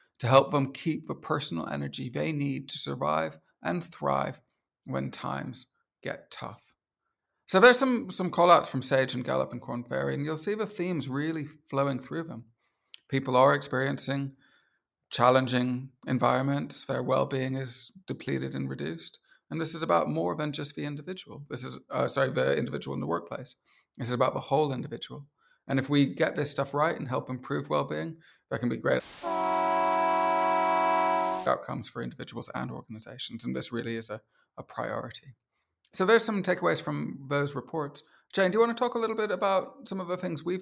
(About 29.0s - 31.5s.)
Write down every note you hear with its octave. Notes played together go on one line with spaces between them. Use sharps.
F#3 C#4 E4